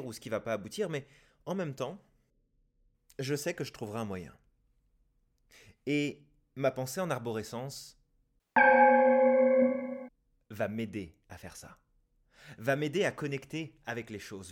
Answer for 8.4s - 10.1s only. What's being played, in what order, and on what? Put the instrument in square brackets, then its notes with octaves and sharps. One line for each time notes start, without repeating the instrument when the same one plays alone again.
[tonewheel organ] B3 C5 C#5 [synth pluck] G#5 G6 C#7